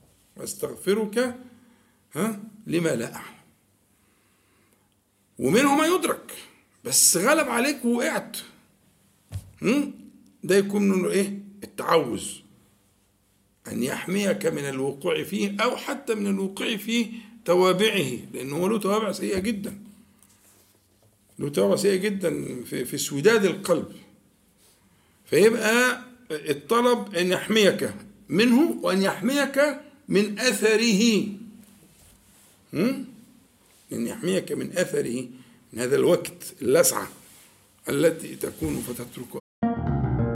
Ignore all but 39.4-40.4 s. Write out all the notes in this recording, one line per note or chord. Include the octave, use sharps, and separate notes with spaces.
A#3
E1
C#2
B1
A#2